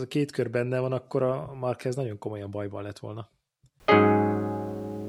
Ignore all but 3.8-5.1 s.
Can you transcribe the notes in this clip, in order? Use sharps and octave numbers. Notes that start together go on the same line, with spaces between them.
G#2 F#3 C#4 G#4 D#5